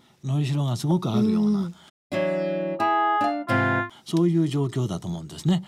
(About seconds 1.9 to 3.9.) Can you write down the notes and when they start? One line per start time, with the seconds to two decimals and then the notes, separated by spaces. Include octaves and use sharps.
2.12 E3 F#3 D4
2.80 E4 G#4
3.21 D4 F5
3.48 G#2 C3 E3 F4